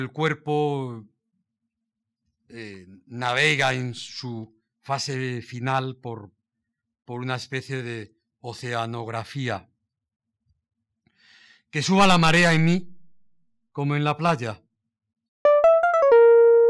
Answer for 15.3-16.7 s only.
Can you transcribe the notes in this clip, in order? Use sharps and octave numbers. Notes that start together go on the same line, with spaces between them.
D5
E5
F5
E5
C#5
A#4